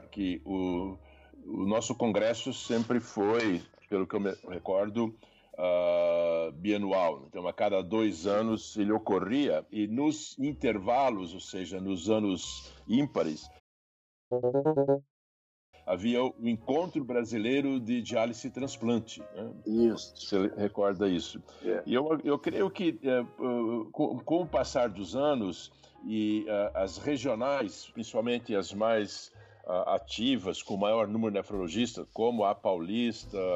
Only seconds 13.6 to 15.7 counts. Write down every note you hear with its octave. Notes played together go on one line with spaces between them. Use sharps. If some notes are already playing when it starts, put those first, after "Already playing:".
B2
B2
C#3
D#3
C#3
C#3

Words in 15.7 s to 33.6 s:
havia o Encontro Brasileiro de Diálise e Transplante. Né? Isso. Você recorda isso? É. E eu, eu creio que, uh, com, com o passar dos anos, e uh, as regionais, principalmente as mais uh, ativas, com maior número de nefrologistas, como a paulista,